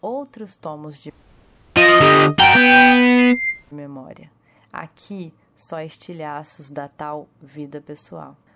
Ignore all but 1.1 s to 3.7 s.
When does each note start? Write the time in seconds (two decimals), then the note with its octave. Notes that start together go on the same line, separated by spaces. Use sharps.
1.77 F3 D#5
2.01 D3 G3
2.39 F#4 A#4 G5
2.55 B3
3.18 C7